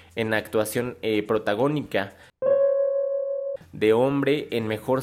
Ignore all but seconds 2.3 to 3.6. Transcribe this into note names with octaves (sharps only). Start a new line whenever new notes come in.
C5 C#5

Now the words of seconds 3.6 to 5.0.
de hombre en mejor